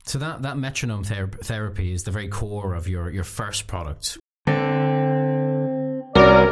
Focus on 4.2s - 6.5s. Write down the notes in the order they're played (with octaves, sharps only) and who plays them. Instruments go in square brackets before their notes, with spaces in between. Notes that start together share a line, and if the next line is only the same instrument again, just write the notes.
[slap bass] D3 [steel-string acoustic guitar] C4
[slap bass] C2 [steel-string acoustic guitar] C#4 F#4 [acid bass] A#4 [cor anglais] D5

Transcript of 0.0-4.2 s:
So that, that metronome ther- therapy is the very core of your, your first product